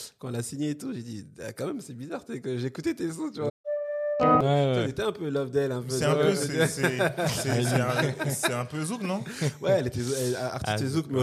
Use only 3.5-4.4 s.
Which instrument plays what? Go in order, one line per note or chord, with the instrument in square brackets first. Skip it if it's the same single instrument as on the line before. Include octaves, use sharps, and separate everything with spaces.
[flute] D5
D5
[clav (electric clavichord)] D#3 B3 C4 [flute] D#6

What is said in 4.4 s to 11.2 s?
Ouais, était un peu love d'elle, un peu. C'est un peu, c'est, un, un zouk, non? Ouais, elle était elle, artiste Ah, zouk, mais ouais.